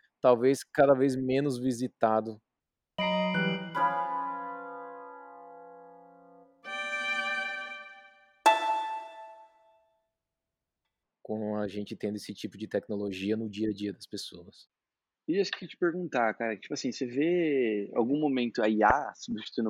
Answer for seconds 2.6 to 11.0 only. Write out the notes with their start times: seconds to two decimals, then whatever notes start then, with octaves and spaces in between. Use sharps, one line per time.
2.98 F#3 D#5 A#5 B5 C7 D7 F#7
3.34 E3 G3 F#6
3.75 F3 C#4 B4
6.67 D5 G5
8.46 E5 A5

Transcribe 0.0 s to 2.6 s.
talvez, cada vez menos visitado